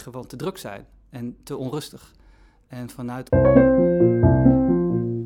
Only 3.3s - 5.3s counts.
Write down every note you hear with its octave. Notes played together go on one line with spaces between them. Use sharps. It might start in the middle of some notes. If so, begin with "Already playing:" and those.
C2 C5
C#5
C4 C5
F3
A#2
C2
C4
F3
A#2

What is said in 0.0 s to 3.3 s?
gewoon te druk zijn en te onrustig. En vanuit